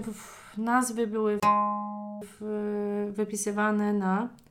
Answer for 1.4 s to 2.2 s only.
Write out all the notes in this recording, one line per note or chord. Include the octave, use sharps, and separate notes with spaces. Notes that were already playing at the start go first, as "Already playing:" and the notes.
G#3